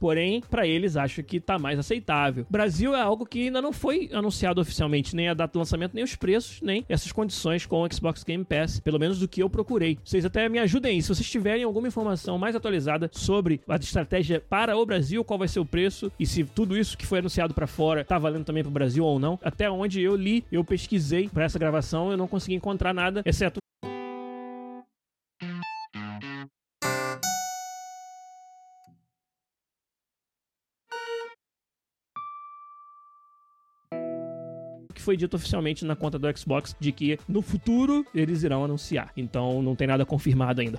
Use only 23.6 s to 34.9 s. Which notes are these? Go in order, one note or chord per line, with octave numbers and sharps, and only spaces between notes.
B3 G4
F3
A5
G#2
C#3
C3 D4
F#5
A#4 A#5 F#6
D6
B2 E3 E5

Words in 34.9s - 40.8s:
o que foi dito oficialmente na conta do Xbox de que no futuro eles irão anunciar. Então não tem nada confirmado ainda.